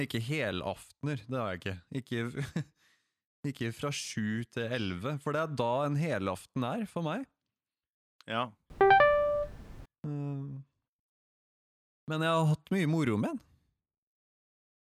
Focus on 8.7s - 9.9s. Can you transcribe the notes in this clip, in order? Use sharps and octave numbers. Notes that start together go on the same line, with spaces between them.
G4
G5
D5